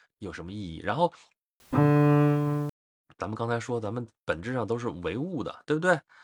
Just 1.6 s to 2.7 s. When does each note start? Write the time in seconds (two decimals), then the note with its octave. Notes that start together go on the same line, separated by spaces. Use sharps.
1.73 D3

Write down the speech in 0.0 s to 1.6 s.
有什么意义？然后